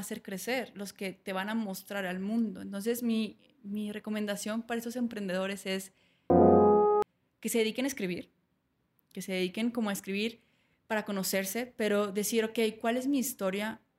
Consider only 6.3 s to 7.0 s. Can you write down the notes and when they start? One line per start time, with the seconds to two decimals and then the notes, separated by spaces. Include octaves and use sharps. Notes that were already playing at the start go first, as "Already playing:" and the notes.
Already playing: F#2 F3 B3
6.38 G#3 G#4